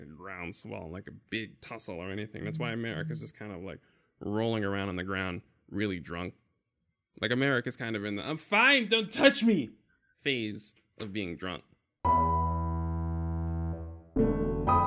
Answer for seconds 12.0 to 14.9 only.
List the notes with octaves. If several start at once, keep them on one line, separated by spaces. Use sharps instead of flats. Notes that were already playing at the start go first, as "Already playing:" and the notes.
E2 B5
E1 D3 A3
F2 G5 B5 D#6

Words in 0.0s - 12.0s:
groundswell, like a big tussle or anything. That's why mm-hmm. America's mm-hmm. just kind of like rolling around on the ground, really drunk. Like America's kind of in the I'm fine, don't touch me phase of being drunk.